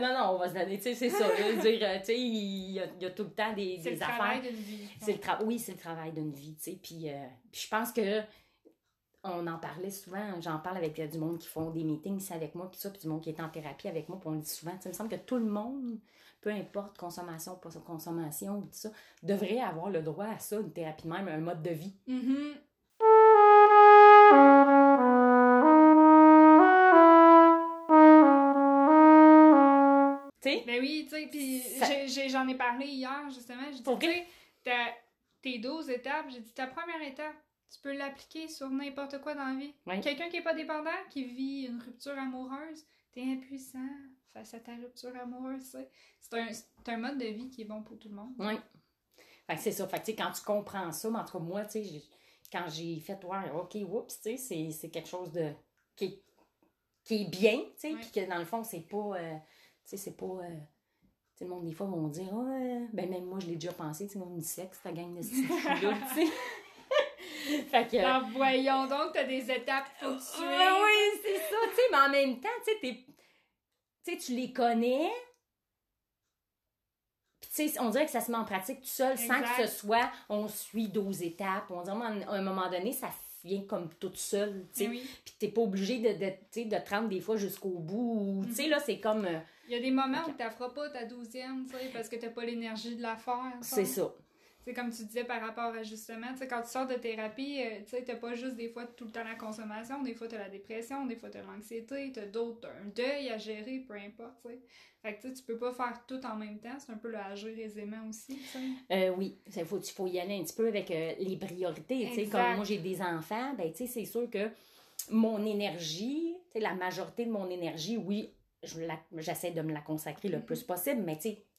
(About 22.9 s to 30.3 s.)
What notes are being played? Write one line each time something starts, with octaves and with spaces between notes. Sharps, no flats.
A4
G#4
G#4
C#4
C#4
B3
D#4
D#4
F#4
E4
D#4
C#4
C#4
D#4
C#4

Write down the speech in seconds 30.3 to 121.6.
Ben oui, tu sais, puis Ça- j'en ai, parlé hier, justement. J'ai dit, tu sais, tes 12 étapes, j'ai dit, ta première étape, tu peux l'appliquer sur n'importe quoi dans la vie. Quelqu'un qui est pas dépendant, qui vit une rupture amoureuse, t'es impuissant face à ta rupture amoureuse. C'est un, un mode de vie qui est bon pour tout le monde. Oui. Fait que c'est ça. Fait que, tu sais, quand tu comprends ça, mais en tout cas, moi, tu sais, quand j'ai fait, ouais, OK, oups, tu sais, c'est- quelque chose de. qui est, qui est bien, tu sais, puis que dans le fond, c'est pas. euh, sais, c'est pas. euh, sais, le monde, des fois, vont dire, ouais, ben même moi, je l'ai déjà pensé, tu sais, on sexe, ta gang de là tu sais. fait que. Alors, voyons donc, t'as des étapes faut que tu Ouais, aies. oui, c'est ça, tu sais, mais en même temps, tu sais, t'es- tu sais, tu les connais. Puis, tu sais, on dirait que ça se met en pratique tout seul sans que ce soit on suit 12 étapes. On dirait à un moment donné, ça vient comme toute seule, tu sais. Mais oui. Puis, t'es pas obligé de, de, tu sais, de te rendre des fois jusqu'au bout. Tu sais, là, c'est comme. euh, Il y a des moments où t'as feras pas ta douzième, tu sais, parce que t'as pas l'énergie de la faire. c'est ça. C'est comme tu disais par rapport à justement, tu sais, quand tu sors de thérapie, euh, tu sais, t'as pas juste des fois tout le temps la consommation, des fois t'as la dépression, des fois t'as l'anxiété, t'as d'autres, un deuil à gérer, peu importe, tu sais. Fait que tu tu peux pas faire tout en même temps, c'est un peu le agir aisément aussi, tu sais. Euh, oui, il faut, faut y aller un petit peu avec euh, les priorités. tu sais. Comme moi, j'ai des enfants, ben, tu sais, c'est sûr que mon énergie, tu sais, la majorité de mon énergie, oui, je j'essaie de me la consacrer le plus possible, mais tu sais,